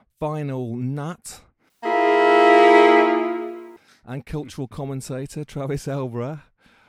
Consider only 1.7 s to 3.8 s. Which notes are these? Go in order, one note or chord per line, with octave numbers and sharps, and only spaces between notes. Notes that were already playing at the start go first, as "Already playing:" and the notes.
A#3 E4 F4 G#4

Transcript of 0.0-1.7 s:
vinyl nut